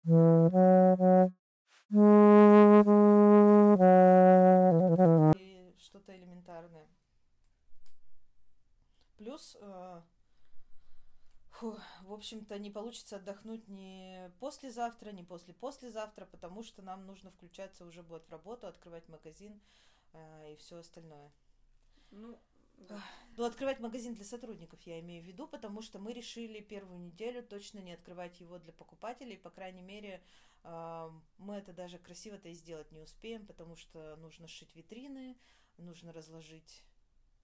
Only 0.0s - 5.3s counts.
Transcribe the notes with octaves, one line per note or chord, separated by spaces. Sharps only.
E3
F#3
F#3
G#3
G#3
F#3
E3
F#3
E3
F#3
E3
D#3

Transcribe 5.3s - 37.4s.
и что-то элементарное. Плюс э, Фу, в общем-то, не получится отдохнуть ни послезавтра, ни после-послезавтра, потому что нам нужно включаться уже будет в работу, открывать магазин э, и все остальное. Ну. Ну, открывать магазин для сотрудников я имею в виду, потому что мы решили первую неделю точно не открывать его для покупателей. По крайней мере, э, мы это даже красиво-то и сделать не успеем, потому что нужно сшить витрины, нужно разложить